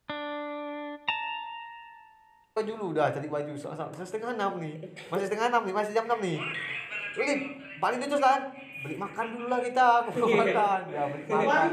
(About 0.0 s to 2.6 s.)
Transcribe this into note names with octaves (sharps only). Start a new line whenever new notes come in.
D4
A5 A#5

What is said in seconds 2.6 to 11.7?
baju dulu dah cari baju so, so, so, setengah enam nih. Masih setengah enam nih, masih jam enam nih. Ulip, paling itu kan. Beli makan dulu lah kita, aku mau makan. Ya, beli Mari makan.